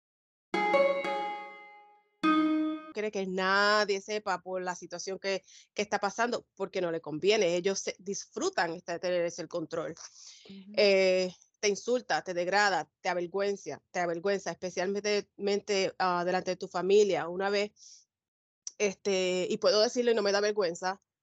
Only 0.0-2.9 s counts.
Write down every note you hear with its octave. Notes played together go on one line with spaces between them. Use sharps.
G#4
C#5
G#4
D#4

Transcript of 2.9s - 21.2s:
quiere que nadie sepa por la situación que, que está pasando, porque no le conviene, ellos disfrutan de tener ese control te insulta, te degrada, te avergüenza, te avergüenza, especialmente uh, delante de tu familia. Una vez, este, y puedo decirlo y no me da vergüenza,